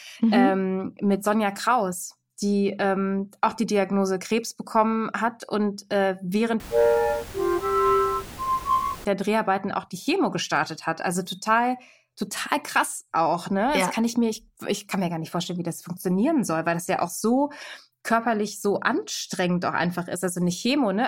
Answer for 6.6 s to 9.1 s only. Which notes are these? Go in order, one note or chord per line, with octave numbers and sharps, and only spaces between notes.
A#4 D5 G#5
F4 G4
G4 C6 E6
C6
C6 C#6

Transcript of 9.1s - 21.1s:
der Dreharbeiten auch die Chemo gestartet hat. Also total total krass auch, ne? Ja. Das kann ich mir, ich, ich kann mir gar nicht vorstellen, wie das funktionieren soll, weil das ja auch so körperlich so anstrengend auch einfach ist. Also nicht Chemo, ne?